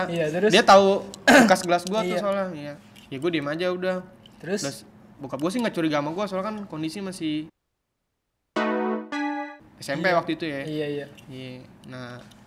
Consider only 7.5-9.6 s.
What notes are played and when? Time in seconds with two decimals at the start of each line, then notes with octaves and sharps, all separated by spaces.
8.56 A3 D#4 F#4 B4
9.12 D4 G#5 B6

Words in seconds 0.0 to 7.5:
Iya, terus? Dia tahu bekas gelas gua tuh Iya. soalnya. Iya. Ya gue diem aja udah. Terus Terus bokap gue sih nggak curiga sama gue soalnya kan kondisi masih